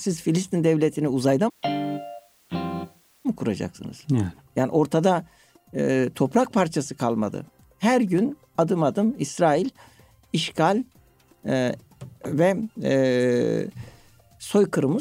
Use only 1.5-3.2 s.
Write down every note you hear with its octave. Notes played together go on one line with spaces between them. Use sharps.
D3 G3 D4 D5 F5
F2 E3 G3 C4 F4